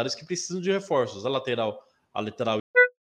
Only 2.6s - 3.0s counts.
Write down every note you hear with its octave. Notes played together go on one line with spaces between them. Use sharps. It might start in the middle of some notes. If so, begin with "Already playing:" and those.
B4